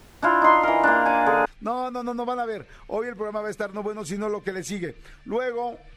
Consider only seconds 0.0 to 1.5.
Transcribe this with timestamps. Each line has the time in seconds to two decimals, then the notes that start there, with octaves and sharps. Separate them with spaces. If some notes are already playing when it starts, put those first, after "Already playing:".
0.22 D4 E4 F4
0.42 D#4 C6
0.63 E3 A#4
0.84 A#3 D4
1.05 D5 F#5 G#5
1.26 D3 G#4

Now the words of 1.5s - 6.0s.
No, no, no, no van a ver. Hoy el programa va a estar no bueno, sino lo que le sigue. Luego,